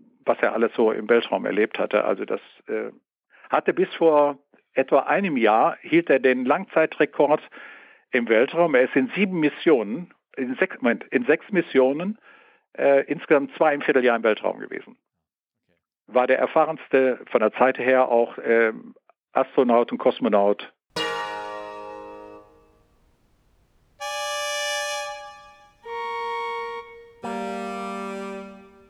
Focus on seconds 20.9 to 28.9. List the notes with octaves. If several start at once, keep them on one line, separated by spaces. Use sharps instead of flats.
G#2 A#4
D5 G#5
A#4 C#6
G3 A#3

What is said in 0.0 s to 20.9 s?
was er alles so im Weltraum erlebt hatte. Also das äh, hatte bis vor etwa einem Jahr hielt er den Langzeitrekord im Weltraum. Er ist in sieben Missionen, in sechs, Moment, in sechs Missionen, äh, insgesamt zwei im Vierteljahr im Weltraum gewesen. War der erfahrenste von der Zeit her auch äh, Astronaut und Kosmonaut